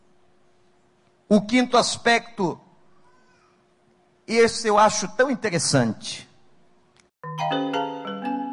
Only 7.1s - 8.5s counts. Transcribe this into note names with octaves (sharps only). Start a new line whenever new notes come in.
D#3
D#5 F5 G5 A#5 B5
C#4 G4 A4 B4 C5
G#4 B4 F5 A5 A#5
G3 B4
B3 C#4 G#5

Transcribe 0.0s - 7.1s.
O quinto aspecto, e esse eu acho tão interessante,